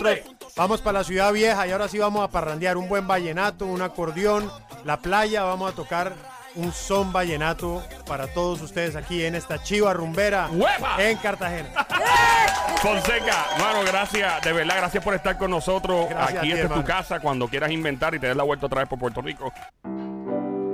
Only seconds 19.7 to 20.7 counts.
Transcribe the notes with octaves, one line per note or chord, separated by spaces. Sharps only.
C2
C3 G3 B3 D4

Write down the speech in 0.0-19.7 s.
¿Dónde? Vamos para la ciudad vieja y ahora sí vamos a parrandear un buen vallenato, un acordeón, la playa. Vamos a tocar un son vallenato para todos ustedes aquí en esta chiva rumbera ¡Hueva! en Cartagena. Fonseca, hermano, gracias, de verdad, gracias por estar con nosotros. Gracias Aquí ti, esta es tu casa cuando quieras inventar y te des la vuelta otra vez por Puerto Rico.